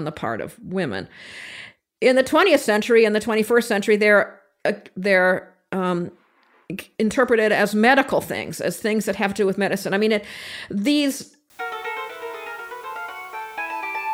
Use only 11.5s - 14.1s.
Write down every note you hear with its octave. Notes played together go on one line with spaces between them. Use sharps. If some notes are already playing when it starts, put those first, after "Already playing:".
F#4 A#4
A4
A4 A#4
C5
E4 B4
A#4
G#4 A4
A#4
F#4 A#4
B4
A4 C5
F5
F#4 F#5
A4 G5
E4 G#5
A5
G4
A5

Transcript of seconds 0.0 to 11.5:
the part of women. In the 20th century and the 21st century, they're, uh, they're um, interpreted as medical things, as things that have to do with medicine. I mean, it, these